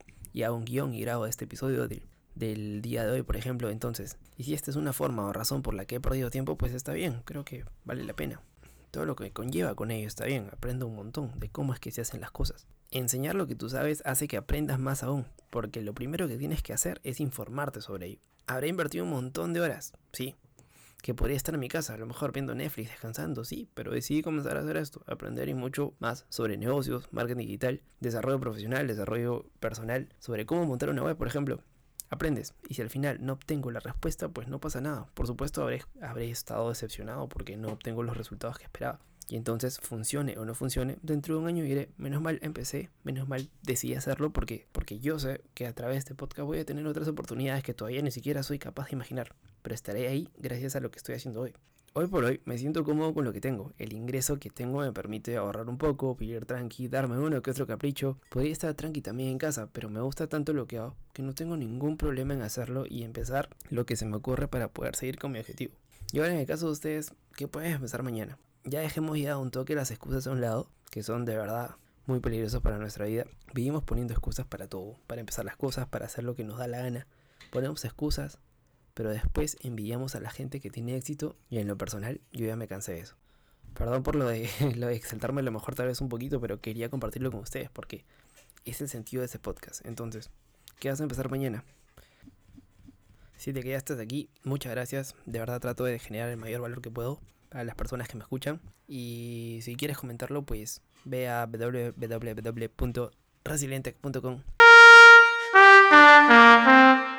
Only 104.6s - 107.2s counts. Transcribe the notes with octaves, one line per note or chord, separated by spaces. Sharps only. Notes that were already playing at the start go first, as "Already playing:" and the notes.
Already playing: A#4
G4
D4
A#3
C4